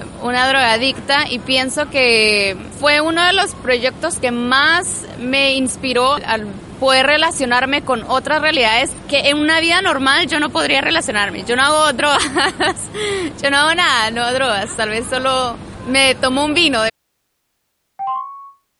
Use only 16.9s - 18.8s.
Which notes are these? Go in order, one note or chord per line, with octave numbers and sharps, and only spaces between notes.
G5
C6
C#6